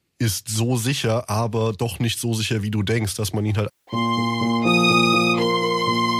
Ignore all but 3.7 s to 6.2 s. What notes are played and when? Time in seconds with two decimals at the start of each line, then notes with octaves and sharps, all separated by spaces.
3.92 A#2 C6
4.17 A#2
4.41 A#2
4.65 F3 D#6
4.90 A#2
5.14 F3
5.38 A#4 C6
5.62 A#4
5.86 A#2